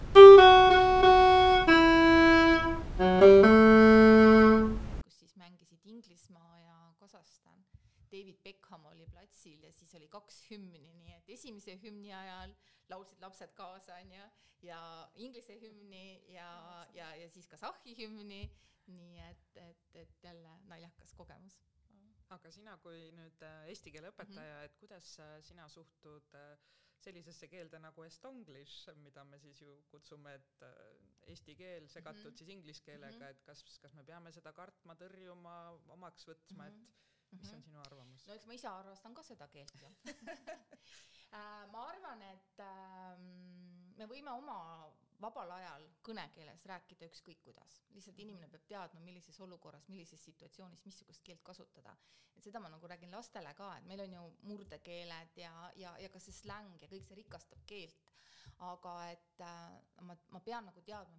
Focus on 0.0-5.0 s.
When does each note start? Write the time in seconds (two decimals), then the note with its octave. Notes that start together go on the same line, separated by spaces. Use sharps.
0.16 G4
0.38 F#4
0.70 F#4
1.03 F#4
1.68 E4
2.99 F#3
3.21 G3
3.43 A3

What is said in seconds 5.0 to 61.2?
kus siis mängisid Inglismaa ja Kasahstan. David Beckham oli platsil ja siis oli kaks hümni, nii et esimese hümni ajal laulsid lapsed kaasa, onju, ja inglise hümni ja, ja, ja siis Kasahhi hümni. nii et, et, et jälle naljakas kogemus aga sina kui nüüd äh, eesti keele õpetaja mm, -hmm. et kuidas äh, sina suhtud äh, sellisesse keelde nagu estonglish, mida me siis ju kutsume, et eesti keel segatud mm -hmm. siis inglise keelega -hmm. et kas, kas me peame seda kartma, tõrjuma, omaks võtma et mis on mhm. sinu arvamus? no eks ma ise armastan ka seda keelt ju ma arvan, et ähm, me võime oma vabal ajal kõnekeeles rääkida ükskõik kuidas, lihtsalt inimene peab teadma, millises olukorras, millises situatsioonis missugust keelt kasutada. et seda ma nagu räägin lastele ka, et meil on ju murdekeeled ja, ja, ja ka see släng ja kõik see rikastab keelt. aga et äh, ma, ma pean nagu teadma,